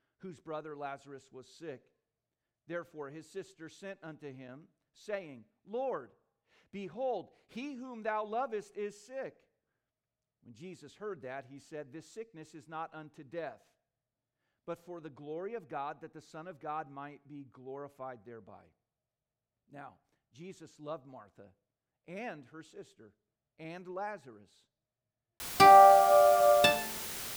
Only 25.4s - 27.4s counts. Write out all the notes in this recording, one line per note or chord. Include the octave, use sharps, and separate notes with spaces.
G4 D5 F5
A5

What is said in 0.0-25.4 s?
whose brother Lazarus was sick. Therefore, his sister sent unto him, saying, Lord, behold, he whom thou lovest is sick. When Jesus heard that, he said, This sickness is not unto death, but for the glory of God, that the Son of God might be glorified thereby. Now, Jesus loved Martha and her sister and Lazarus.